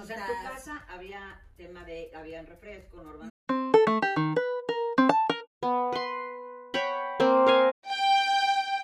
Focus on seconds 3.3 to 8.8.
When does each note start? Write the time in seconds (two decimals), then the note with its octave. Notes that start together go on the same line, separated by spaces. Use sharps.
3.49 C4
3.74 A4
3.87 A3
4.02 G4
4.16 D#3
4.36 B4
4.69 A#4
4.98 C4
5.09 A5
5.30 A#4
5.63 B3
5.92 B4 C6
6.74 C#5 F#5 G5 B5
7.20 A#3 C4
7.46 A#4 F5 G#5
7.88 G5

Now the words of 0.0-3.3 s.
O sea, en tu casa había tema de, habían refresco normalmente.